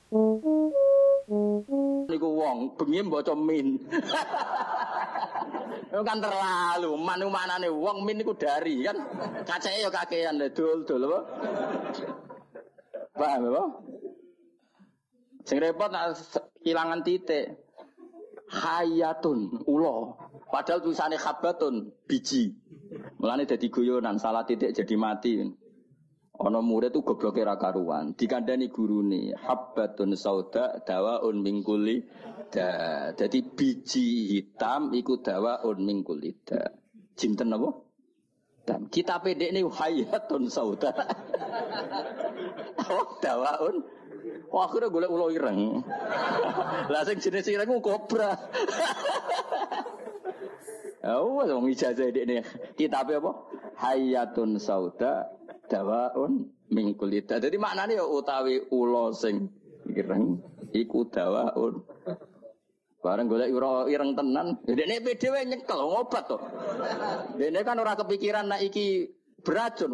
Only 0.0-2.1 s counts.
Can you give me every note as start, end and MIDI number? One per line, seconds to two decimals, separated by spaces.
0.12 0.35 57
0.44 0.67 63
0.73 1.16 73
1.30 1.57 56
1.70 2.03 61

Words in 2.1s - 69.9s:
iku wong, bengi baca min. Itu kan terlalu. Man iku manane wong min iku dari kan. Kacake ya kakean dul dul apa? Paham apa? Sing repot nak kehilangan titik hayatun ulo. Padahal tulisannya khabatun biji. Mulane jadi guyonan salah titik jadi mati. Ono murid tuh goblok ra karuan. Dikandani gurune habbatun sauda dawaun mingkuli da. Jadi biji hitam iku dawaun mingkuli da. Jinten apa? Dan kita pedek ini hayatun sauda. oh, dawaun Wah, akhirnya golek ulo ireng. Lah sing jenis ireng ku kobra. Oh, wong ijazah ini kitab apa? Hayatun sauda dawaun min kulita. Jadi maknanya ya utawi ulo sing ireng iku dawaun. Bareng golek ira ireng tenan. Ini PDW nyekel ngobat to. Dene kan ora kepikiran nak iki beracun